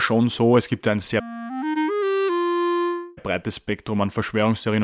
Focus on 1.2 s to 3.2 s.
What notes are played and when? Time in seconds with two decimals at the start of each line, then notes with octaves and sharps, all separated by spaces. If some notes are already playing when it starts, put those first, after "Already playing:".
Already playing: A#3
1.50 C4
1.63 D#4
1.76 D#4
1.89 G#4
2.02 G4
2.29 F4